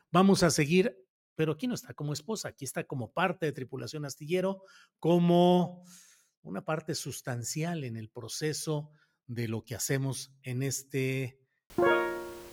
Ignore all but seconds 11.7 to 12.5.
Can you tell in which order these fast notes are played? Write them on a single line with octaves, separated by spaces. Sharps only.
F4 C#5 A#4 D#5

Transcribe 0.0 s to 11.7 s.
vamos a seguir, pero aquí no está como esposa, aquí está como parte de Tripulación Astillero, como una parte sustancial en el proceso de lo que hacemos en este,